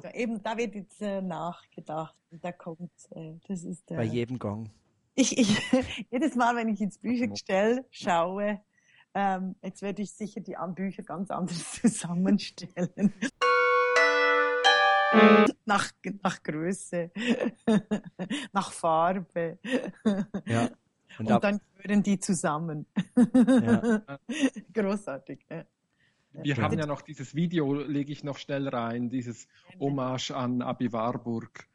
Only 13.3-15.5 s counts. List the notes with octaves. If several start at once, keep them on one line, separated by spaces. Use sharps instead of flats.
B4 C#6 F6
D4 E5
D5 G5 G#5
F3 G#3 A3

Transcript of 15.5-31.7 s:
nach, nach Größe, nach Farbe. Ja. Und, Und dann gehören die zusammen. Ja. Großartig. Ja. Wir haben ja noch dieses Video, lege ich noch schnell rein, dieses Hommage an Abi Warburg.